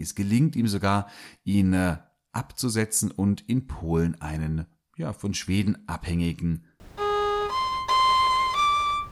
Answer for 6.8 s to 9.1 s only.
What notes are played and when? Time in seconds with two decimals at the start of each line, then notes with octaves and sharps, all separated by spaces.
6.98 G#4
7.52 C6
7.89 C6
8.56 D6